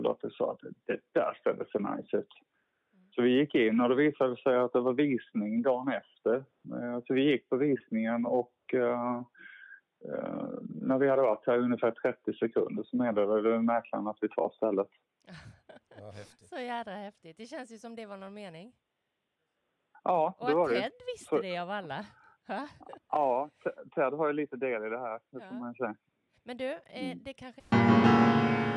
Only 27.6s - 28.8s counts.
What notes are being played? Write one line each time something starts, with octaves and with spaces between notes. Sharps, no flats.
G2 A#2
A2 C#3
A#2 D3